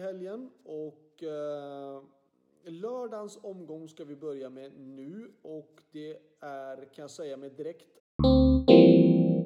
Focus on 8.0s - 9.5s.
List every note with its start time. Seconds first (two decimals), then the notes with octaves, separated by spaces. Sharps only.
8.19 D2 C4
8.68 E3 F3 G3 A#3 C4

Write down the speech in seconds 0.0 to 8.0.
helgen och eh, lördagens omgång ska vi börja med nu och det är, kan jag säga med direkt,